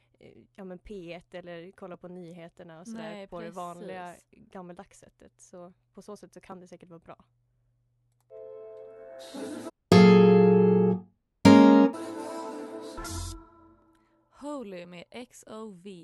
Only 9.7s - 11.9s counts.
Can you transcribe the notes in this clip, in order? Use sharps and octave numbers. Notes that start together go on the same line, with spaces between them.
A#2 F#3 G#4 A4 F5
G#3 A#3 C#4 A#4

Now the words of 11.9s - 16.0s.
Holy med XOV.